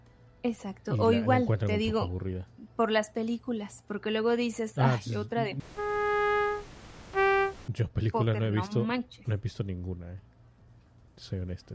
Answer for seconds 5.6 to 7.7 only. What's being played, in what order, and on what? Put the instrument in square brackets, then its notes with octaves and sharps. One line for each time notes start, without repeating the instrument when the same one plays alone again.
[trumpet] G#4
G4